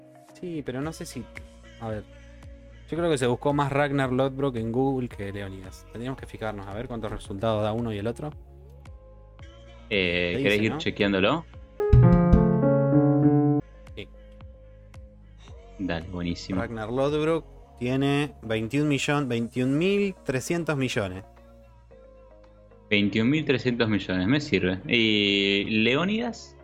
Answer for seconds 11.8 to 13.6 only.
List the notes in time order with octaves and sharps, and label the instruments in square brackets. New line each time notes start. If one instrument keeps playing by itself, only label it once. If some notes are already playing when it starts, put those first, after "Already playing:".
Already playing: [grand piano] G#4
[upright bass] B2
[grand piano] F3
[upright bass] D3
[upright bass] C#3 [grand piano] A3
[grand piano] C#4
D3
D3